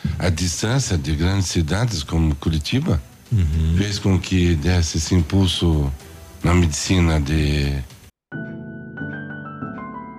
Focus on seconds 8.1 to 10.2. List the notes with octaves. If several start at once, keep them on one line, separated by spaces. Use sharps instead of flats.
F#1 E2 B2 A3 F#6
G2 D3 A3 D4 F#6
G6
F#6
E6
B1 B2 A3 C4 E6
C6
B5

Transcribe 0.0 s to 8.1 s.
a distância de grandes cidades como Curitiba fez com que desse esse impulso na medicina de,